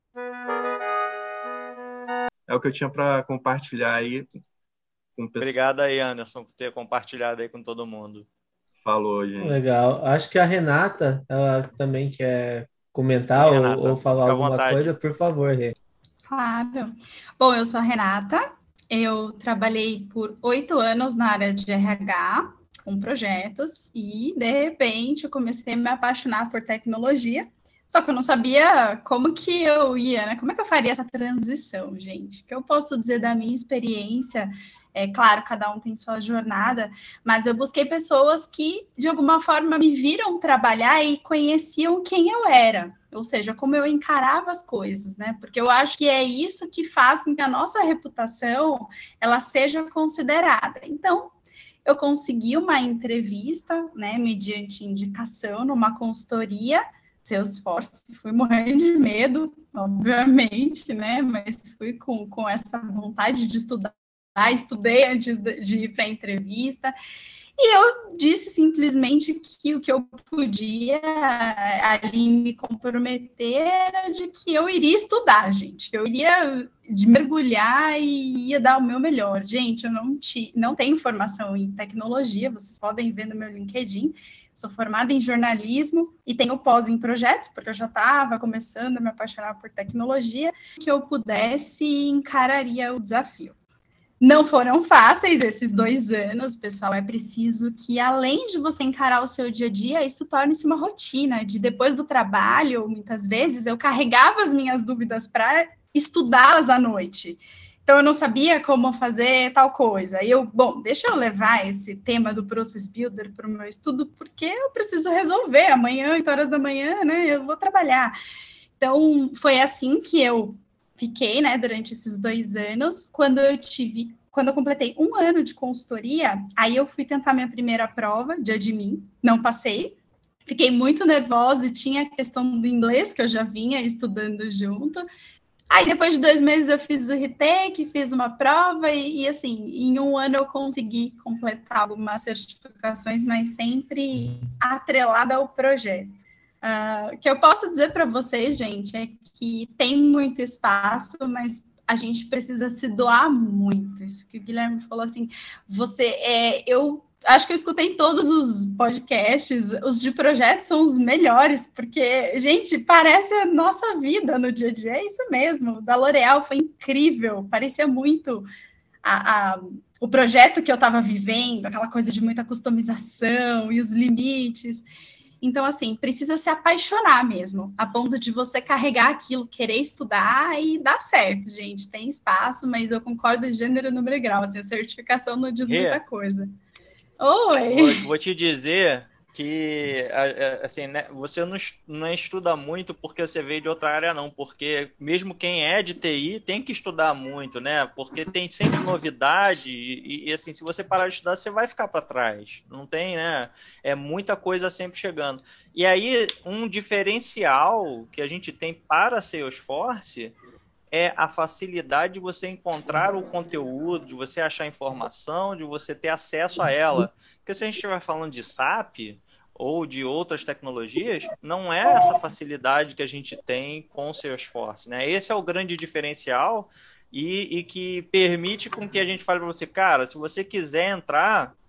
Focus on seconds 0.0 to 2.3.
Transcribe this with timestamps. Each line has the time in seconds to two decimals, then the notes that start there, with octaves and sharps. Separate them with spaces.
0.16 B3 B4
0.32 B4
0.48 G#4 A#4 D5
0.63 B4 D#5
0.80 G#4 D#5 F#5
1.12 G#4
1.44 B3
1.76 B3
2.07 B3 F#5 A#5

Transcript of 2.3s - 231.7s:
É o que eu tinha para compartilhar aí com. Obrigado aí, Anderson, por ter compartilhado aí com todo mundo. Falou, gente. Legal. Acho que a Renata, ela também quer comentar Sim, ou, ou, falar alguma coisa, por favor, Rê. Claro. Bom, eu sou a Renata, eu trabalhei por oito anos na área de RH, com projetos, e de repente eu comecei a me apaixonar por tecnologia, só que eu não sabia como que eu ia, né? Como é que eu faria essa transição, gente? O que eu posso dizer da minha experiência é claro, cada um tem sua jornada, mas eu busquei pessoas que, de alguma forma, me viram trabalhar e conheciam quem eu era, ou seja, como eu encarava as coisas, né? Porque eu acho que é isso que faz com que a nossa reputação ela seja considerada. Então, eu consegui uma entrevista, né, mediante indicação numa consultoria Salesforce, fui morrendo de medo, obviamente, né, mas fui com, com essa vontade de estudar Tá? Estudei antes de ir para a entrevista. E eu disse simplesmente que o que eu podia ali me comprometer era de que eu iria estudar, gente, eu iria mergulhar e ia dar o meu melhor. Gente, eu não, te, não tenho formação em tecnologia, vocês podem ver no meu LinkedIn. Sou formada em jornalismo e tenho pós em projetos, porque eu já estava começando a me apaixonar por tecnologia, que eu pudesse encararia o desafio. Não foram fáceis esses dois anos, pessoal. É preciso que, além de você encarar o seu dia a dia, isso torne-se uma rotina. De depois do trabalho, muitas vezes, eu carregava as minhas dúvidas para estudá-las à noite. Então, eu não sabia como fazer tal coisa. E eu, bom, deixa eu levar esse tema do Process Builder para o meu estudo, porque eu preciso resolver amanhã, 8 horas da manhã, né? Eu vou trabalhar. Então, foi assim que eu fiquei, né, durante esses dois anos. Quando eu tive, quando eu completei um ano de consultoria, aí eu fui tentar minha primeira prova de admin, não passei. fiquei muito nervosa e tinha a questão do inglês que eu já vinha estudando junto. Aí depois de dois meses eu fiz o retake, fiz uma prova e, e, assim, em um ano eu consegui completar algumas certificações, mas sempre atrelada ao projeto. Uh, o que eu posso dizer para vocês, gente, é que tem muito espaço, mas a gente precisa se doar muito. Isso que o Guilherme falou assim, você é, eu acho que eu escutei todos os podcasts, os de projetos são os melhores, porque, gente, parece a nossa vida no dia a dia, é isso mesmo. Da L'Oréal foi incrível, parecia muito a, a, o projeto que eu estava vivendo, aquela coisa de muita customização e os limites. Então, assim, precisa se apaixonar mesmo, a ponto de você carregar aquilo, querer estudar e dar certo, gente. Tem espaço, mas eu concordo em gênero, número e grau. Assim, a certificação não diz muita coisa. Oi! Vou, vou te dizer que assim, né, você não, estuda muito porque você veio de outra área, não, porque mesmo quem é de TI tem que estudar muito, né? Porque tem sempre novidade e, e assim, se você parar de estudar, você vai ficar para trás. Não tem, né? É muita coisa sempre chegando. E aí, um diferencial que a gente tem para Salesforce é a facilidade de você encontrar o conteúdo, de você achar informação, de você ter acesso a ela. Porque se a gente estiver falando de SAP ou de outras tecnologias, não é essa facilidade que a gente tem com o Salesforce. Né? Esse é o grande diferencial e, e que permite com que a gente fale para você, cara, se você quiser entrar,